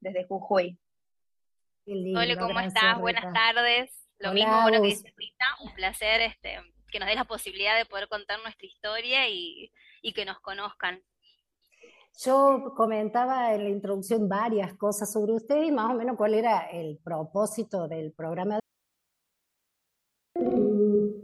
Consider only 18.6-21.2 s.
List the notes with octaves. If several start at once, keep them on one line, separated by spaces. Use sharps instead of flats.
F4
B3
F#4
B3
G#3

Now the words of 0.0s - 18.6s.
desde Jujuy. Hola, ¿cómo estás? Buenas tardes. Lo mismo, bueno, que dice Rita, un placer este, que nos dé la posibilidad de poder contar nuestra historia y, que nos conozcan. Yo comentaba en la introducción varias cosas sobre usted y más o menos cuál era el propósito del programa